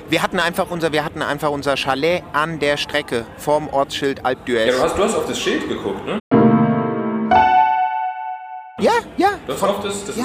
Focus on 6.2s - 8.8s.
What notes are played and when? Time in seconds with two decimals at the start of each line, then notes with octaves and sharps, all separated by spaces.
6.31 A2 C3 D#3 A#3
7.31 F#5 A5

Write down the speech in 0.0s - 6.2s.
Wir hatten, einfach unser, wir hatten einfach unser Chalet an der Strecke vorm Ortsschild Alp. Ja, du hast, du hast auf das Schild geguckt, ne?